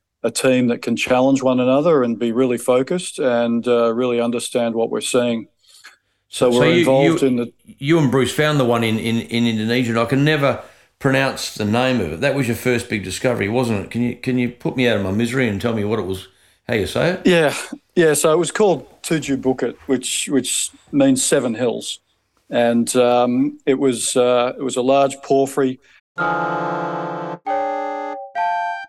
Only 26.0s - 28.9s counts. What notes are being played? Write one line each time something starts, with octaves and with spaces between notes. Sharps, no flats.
D3 E3 F3 G#5 D#6 F6
D4 G#4 C#5 G5
F5 G5 A5 G6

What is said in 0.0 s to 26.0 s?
a team that can challenge one another and be really focused and uh, really understand what we're seeing. So, we're you, involved you, in the. You and Bruce found the one in, in, in Indonesia. And I can never pronounce the name of it. That was your first big discovery, wasn't it? Can you can you put me out of my misery and tell me what it was? How you say it? Yeah, yeah. So it was called Tujuh Bukit, which which means seven hills, and um, it was uh, it was a large porphyry